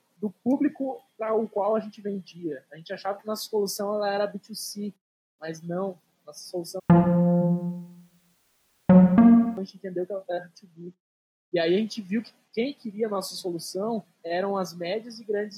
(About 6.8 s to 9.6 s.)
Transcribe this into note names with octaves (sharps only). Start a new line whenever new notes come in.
F3
F#3
A#3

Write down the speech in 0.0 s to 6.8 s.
do público para o qual a gente vendia. A gente achava que nossa solução ela era B2C, mas não. Nossa solução